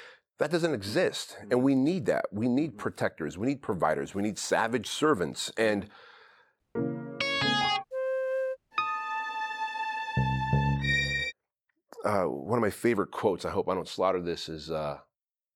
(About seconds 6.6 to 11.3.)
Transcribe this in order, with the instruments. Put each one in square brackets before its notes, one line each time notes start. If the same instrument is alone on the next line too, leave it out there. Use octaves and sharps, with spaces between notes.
[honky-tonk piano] C#3 E3 A#3
[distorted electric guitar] C#5
[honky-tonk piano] C#3 A3 B3 [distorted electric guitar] G#4
[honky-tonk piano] G5 C#6
[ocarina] C5
[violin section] A5 [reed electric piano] D#6
[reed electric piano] C2
C#2
[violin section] A#6 D7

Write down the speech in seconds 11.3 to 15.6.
uh, one of my favorite quotes, I hope I don't slaughter this, is uh,